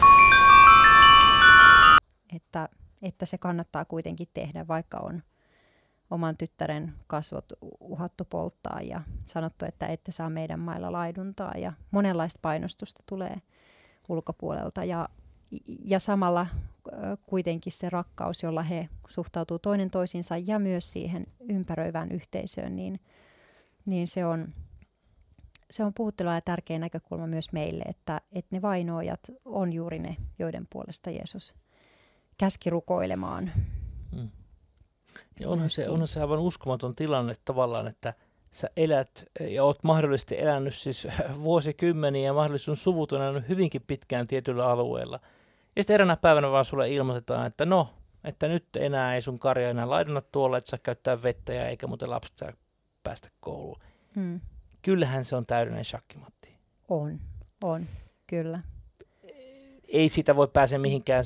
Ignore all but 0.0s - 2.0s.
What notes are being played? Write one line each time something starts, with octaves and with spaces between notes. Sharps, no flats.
C#6
D7
G6
D6
E6
A6
F#7
F#7
F#6
F6
D#6